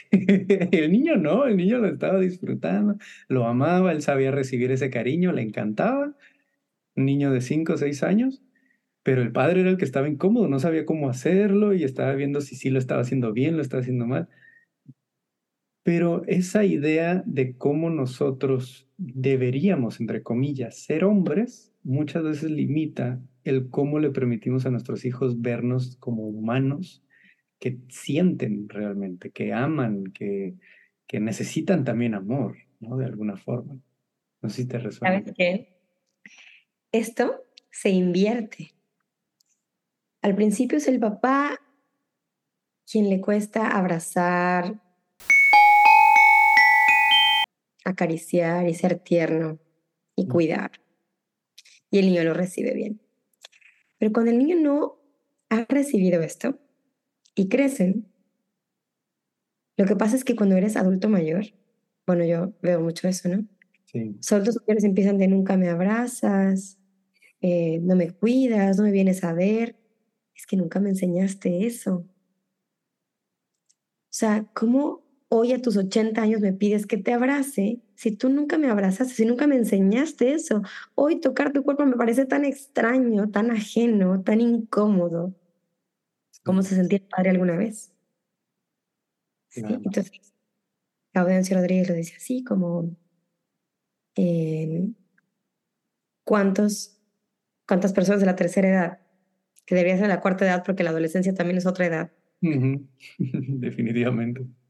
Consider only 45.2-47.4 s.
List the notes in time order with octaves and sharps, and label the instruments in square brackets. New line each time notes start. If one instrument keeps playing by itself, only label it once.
[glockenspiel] C#7
G#5
A5
C#7
B6
D#7
G7